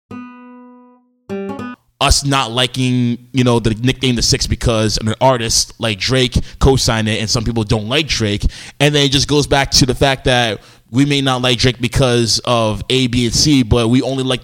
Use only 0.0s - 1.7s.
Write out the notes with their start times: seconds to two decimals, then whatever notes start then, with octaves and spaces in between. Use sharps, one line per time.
0.11 B3
1.29 G3
1.49 C#4
1.59 B3